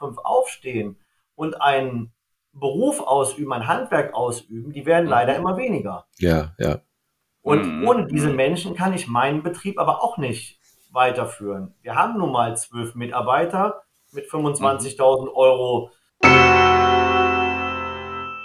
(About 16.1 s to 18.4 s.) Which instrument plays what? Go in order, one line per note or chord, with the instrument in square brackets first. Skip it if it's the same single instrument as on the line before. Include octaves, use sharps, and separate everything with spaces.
[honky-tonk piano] F1 C3 C#7 [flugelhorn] F#4 [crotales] E6 E7